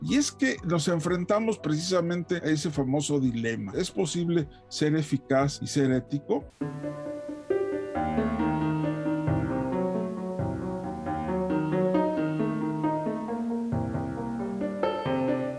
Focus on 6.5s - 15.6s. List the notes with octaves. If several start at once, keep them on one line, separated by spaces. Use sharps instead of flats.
D3
D4
D4
D4
G4
D4
D#2
A3
D#3
D#3
D4
D#3
C2
C3
F#3
A3
F#3
C2
F#3
D#2
D#2
F#3
D#3
F#3
D#4
D#3
A3
D#3
D#4
A3
A#3
A#3
C2
C2
A#3
G3
D4
A4
C3
D4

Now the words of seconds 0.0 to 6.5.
Y es que nos enfrentamos precisamente a ese famoso dilema. ¿Es posible ser eficaz y ser ético?